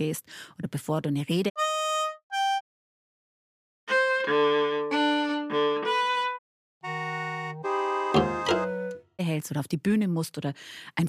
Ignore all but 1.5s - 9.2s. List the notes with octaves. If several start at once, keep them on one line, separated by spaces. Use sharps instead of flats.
D#5
G5
C5
D3
D4
D3
B4
D#3 F#4 F#5 A#5
D#4 G4 G#4 C5 B5
D#2 G#2 F4
F#3 E4 A#4 B4 B5